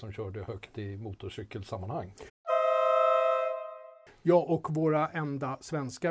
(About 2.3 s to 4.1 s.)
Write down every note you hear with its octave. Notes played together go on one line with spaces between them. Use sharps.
C5 D#5 E5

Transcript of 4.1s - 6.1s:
Ja, och våra enda svenska